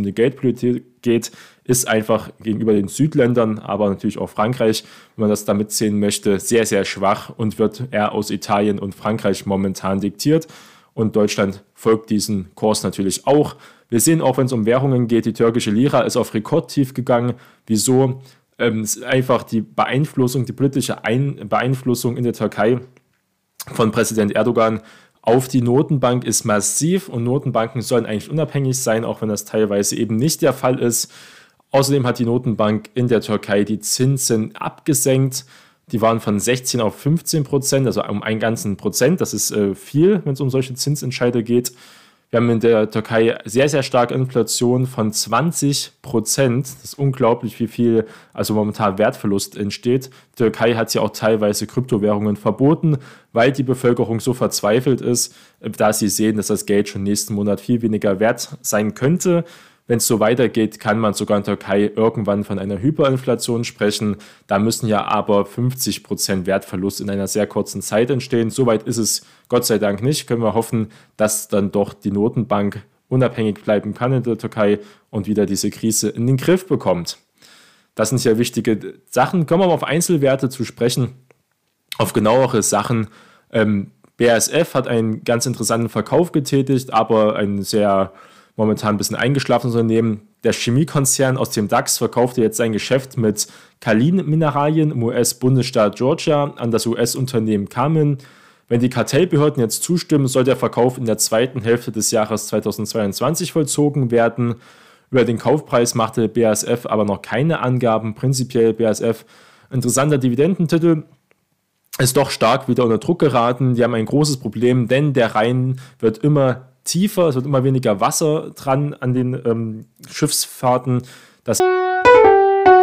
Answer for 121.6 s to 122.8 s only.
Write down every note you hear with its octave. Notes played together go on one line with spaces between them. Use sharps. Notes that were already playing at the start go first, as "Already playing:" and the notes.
Already playing: F#4
B4
A4
G4
F#4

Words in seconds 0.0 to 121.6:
die Geldpolitik geht, ist einfach gegenüber den Südländern, aber natürlich auch Frankreich, wenn man das damit sehen möchte, sehr, sehr schwach und wird eher aus Italien und Frankreich momentan diktiert und Deutschland folgt diesen Kurs natürlich auch. Wir sehen auch, wenn es um Währungen geht, die türkische Lira ist auf Rekordtief gegangen. Wieso? Ähm, einfach die Beeinflussung, die politische Ein Beeinflussung in der Türkei von Präsident Erdogan auf die Notenbank ist massiv und Notenbanken sollen eigentlich unabhängig sein, auch wenn das teilweise eben nicht der Fall ist. Außerdem hat die Notenbank in der Türkei die Zinsen abgesenkt. Die waren von 16 auf 15 Prozent, also um einen ganzen Prozent. Das ist äh, viel, wenn es um solche Zinsentscheide geht. Wir haben in der Türkei sehr, sehr starke Inflation von 20 Prozent. Das ist unglaublich, wie viel also momentan Wertverlust entsteht. Die Türkei hat ja auch teilweise Kryptowährungen verboten, weil die Bevölkerung so verzweifelt ist, da sie sehen, dass das Geld schon nächsten Monat viel weniger wert sein könnte. Wenn es so weitergeht, kann man sogar in der Türkei irgendwann von einer Hyperinflation sprechen. Da müssen ja aber 50 Prozent Wertverlust in einer sehr kurzen Zeit entstehen. Soweit ist es Gott sei Dank nicht. Können wir hoffen, dass dann doch die Notenbank unabhängig bleiben kann in der Türkei und wieder diese Krise in den Griff bekommt. Das sind sehr wichtige Sachen. Kommen wir mal auf Einzelwerte zu sprechen, auf genauere Sachen. Ähm, BASF hat einen ganz interessanten Verkauf getätigt, aber ein sehr momentan ein bisschen eingeschlafenes Unternehmen. Der Chemiekonzern aus dem DAX verkaufte jetzt sein Geschäft mit Kalin-Mineralien im US-Bundesstaat Georgia an das US-Unternehmen Carmen. Wenn die Kartellbehörden jetzt zustimmen, soll der Verkauf in der zweiten Hälfte des Jahres 2022 vollzogen werden. Über den Kaufpreis machte BASF aber noch keine Angaben. Prinzipiell BASF interessanter Dividendentitel ist doch stark wieder unter Druck geraten. Die haben ein großes Problem, denn der Rhein wird immer tiefer, es wird immer weniger Wasser dran an den ähm, Schiffsfahrten. Das